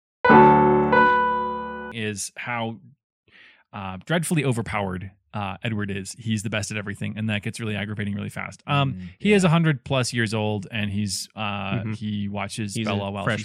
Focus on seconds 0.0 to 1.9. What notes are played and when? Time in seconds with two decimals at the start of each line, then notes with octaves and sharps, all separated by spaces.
0.25 B4
0.29 D2 D3 F#3 A4
0.92 B4